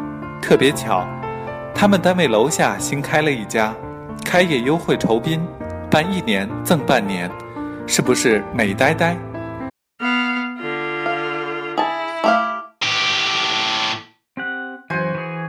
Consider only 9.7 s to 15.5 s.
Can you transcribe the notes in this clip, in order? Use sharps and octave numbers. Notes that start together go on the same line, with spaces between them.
B3 F5
D3 F4
F5
E4 G#4 A5
A3 G4 F5
A2 G4
C4 G4 F#5
F#2 E3 F#4 C5 G#5
E3 G#4